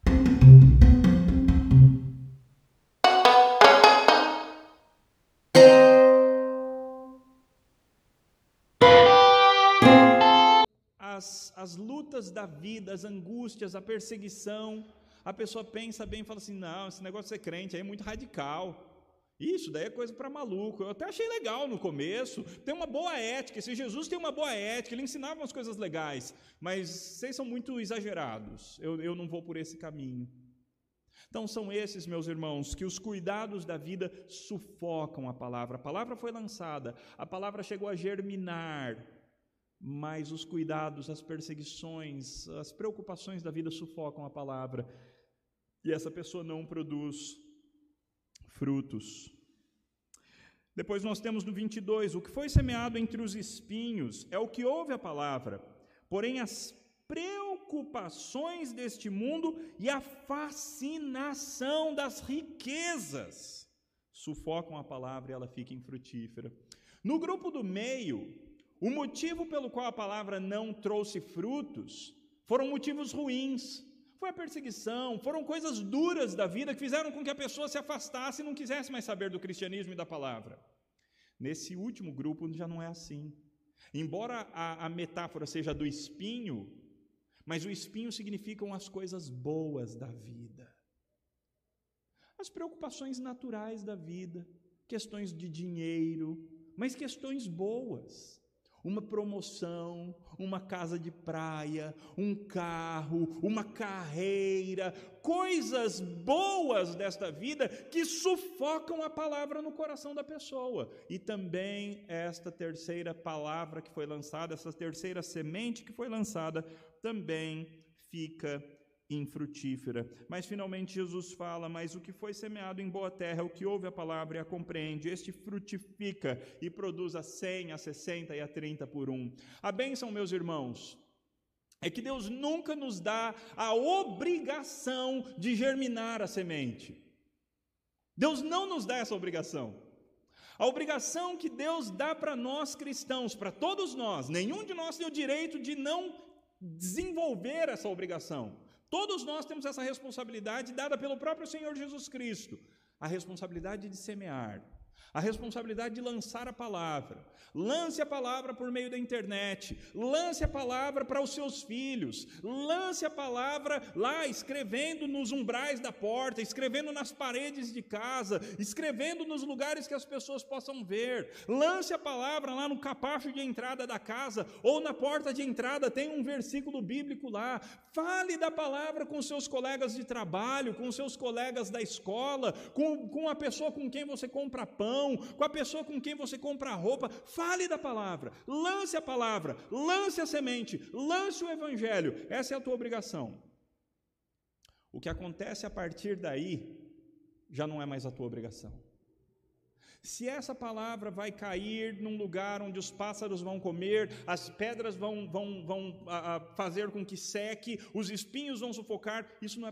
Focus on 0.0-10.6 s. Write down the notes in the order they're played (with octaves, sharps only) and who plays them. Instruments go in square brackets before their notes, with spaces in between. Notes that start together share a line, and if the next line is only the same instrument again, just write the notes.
[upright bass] C4
B3
C3
B1
B3
F3
C4
C4
C3
[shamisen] F#4
B3
G#3 C#4
G#4
D#4
[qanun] C4 C5 D#5 A#5
[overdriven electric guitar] D3 F4 [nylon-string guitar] B4
[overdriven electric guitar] G4
[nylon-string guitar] C4 F4 G#4
[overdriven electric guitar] A4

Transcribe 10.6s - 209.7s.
as, as lutas da vida, as angústias, a perseguição, a pessoa pensa bem e fala assim: não, esse negócio de ser crente aí é muito radical. Isso daí é coisa para maluco. Eu até achei legal no começo, tem uma boa ética. Se Jesus tem uma boa ética, ele ensinava umas coisas legais, mas vocês são muito exagerados. Eu, eu não vou por esse caminho. Então são esses, meus irmãos, que os cuidados da vida sufocam a palavra. A palavra foi lançada, a palavra chegou a germinar, mas os cuidados, as perseguições, as preocupações da vida sufocam a palavra. E essa pessoa não produz frutos. Depois nós temos no 22, o que foi semeado entre os espinhos é o que ouve a palavra, porém as preocupações deste mundo e a fascinação das riquezas sufocam a palavra e ela fica infrutífera. No grupo do meio, o motivo pelo qual a palavra não trouxe frutos foram motivos ruins. Foi a perseguição, foram coisas duras da vida que fizeram com que a pessoa se afastasse e não quisesse mais saber do cristianismo e da palavra. Nesse último grupo já não é assim. Embora a, a metáfora seja do espinho, mas o espinho significam as coisas boas da vida. As preocupações naturais da vida, questões de dinheiro, mas questões boas. Uma promoção, uma casa de praia, um carro, uma carreira, coisas boas desta vida que sufocam a palavra no coração da pessoa. E também esta terceira palavra que foi lançada, essa terceira semente que foi lançada, também fica infrutífera. Mas finalmente Jesus fala: Mas o que foi semeado em boa terra, o que ouve a palavra e a compreende, este frutifica e produz a cem, a sessenta e a trinta por um. A bênção, meus irmãos, é que Deus nunca nos dá a obrigação de germinar a semente. Deus não nos dá essa obrigação. A obrigação que Deus dá para nós cristãos, para todos nós, nenhum de nós tem o direito de não desenvolver essa obrigação. Todos nós temos essa responsabilidade dada pelo próprio Senhor Jesus Cristo, a responsabilidade de semear a responsabilidade de lançar a palavra. Lance a palavra por meio da internet, lance a palavra para os seus filhos, lance a palavra lá escrevendo nos umbrais da porta, escrevendo nas paredes de casa, escrevendo nos lugares que as pessoas possam ver. Lance a palavra lá no capacho de entrada da casa ou na porta de entrada, tem um versículo bíblico lá. Fale da palavra com seus colegas de trabalho, com seus colegas da escola, com, com a pessoa com quem você compra pão com a pessoa com quem você compra roupa. Fale da palavra, lance a palavra, lance a semente, lance o evangelho. Essa é a tua obrigação. O que acontece a partir daí já não é mais a tua obrigação. Se essa palavra vai cair num lugar onde os pássaros vão comer, as pedras vão, vão, vão a, a fazer com que seque, os espinhos vão sufocar, isso não é